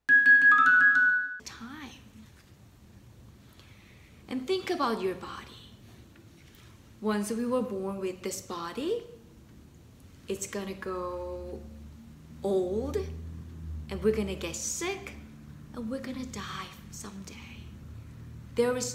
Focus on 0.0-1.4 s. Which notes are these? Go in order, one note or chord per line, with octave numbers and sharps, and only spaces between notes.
G#6
G#6
G#6
D#6
E6
F#6
G#6
F#6